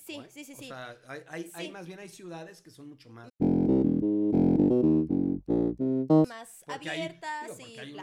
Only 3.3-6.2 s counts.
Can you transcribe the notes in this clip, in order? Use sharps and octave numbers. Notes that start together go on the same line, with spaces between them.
F1
C2
E1
G#2
F1
G1
B2
D#2
F#1
A#1
C3
D#3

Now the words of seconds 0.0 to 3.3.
Sí, ¿eh? sí, sí, O sí. sea, hay, hay- hay Sí. más bien hay ciudades que son mucho más.